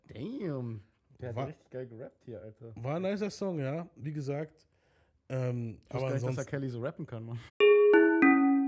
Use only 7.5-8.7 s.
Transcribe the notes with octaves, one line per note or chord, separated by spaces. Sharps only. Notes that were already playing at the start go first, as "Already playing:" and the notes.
G#4
E4
C#4